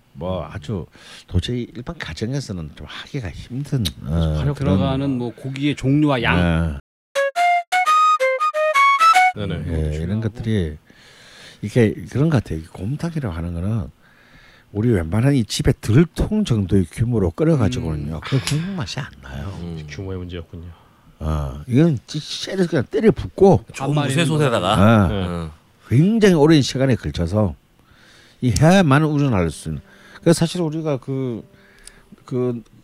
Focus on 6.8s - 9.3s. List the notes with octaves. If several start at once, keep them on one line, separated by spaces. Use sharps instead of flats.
C#5
F5
F#5
D#6
C5
D#6
D#5
C#6
E6
F#5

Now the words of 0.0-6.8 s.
뭐 아주 도저히 일반 가정에서는 좀 하기가 힘든 어, 화력 그런, 들어가는 뭐 고기의 종류와 양.